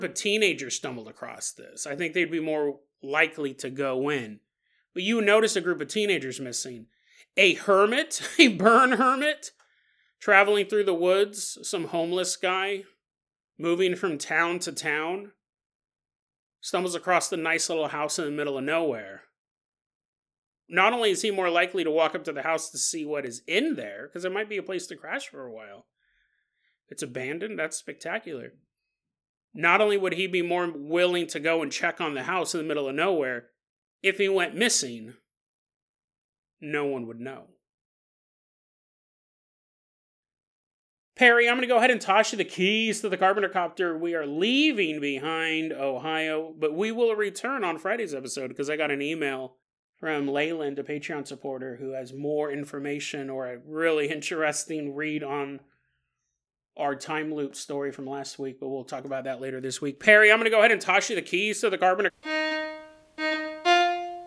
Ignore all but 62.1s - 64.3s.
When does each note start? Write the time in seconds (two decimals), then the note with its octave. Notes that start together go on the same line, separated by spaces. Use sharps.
62.25 D#4
63.18 D#4
63.66 F4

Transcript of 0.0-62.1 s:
of teenagers stumbled across this. I think they'd be more likely to go in. But you notice a group of teenagers missing. A hermit, a burn hermit, traveling through the woods, some homeless guy moving from town to town stumbles across the nice little house in the middle of nowhere. Not only is he more likely to walk up to the house to see what is in there, because it might be a place to crash for a while. If it's abandoned, that's spectacular. Not only would he be more willing to go and check on the house in the middle of nowhere, if he went missing, no one would know. Perry, I'm going to go ahead and toss you the keys to the Carpenter Copter. We are leaving behind Ohio, but we will return on Friday's episode because I got an email from Leyland, a Patreon supporter, who has more information or a really interesting read on our time loop story from last week, but we'll talk about that later this week. Perry, I'm going to go ahead and toss you the keys to the Carpenter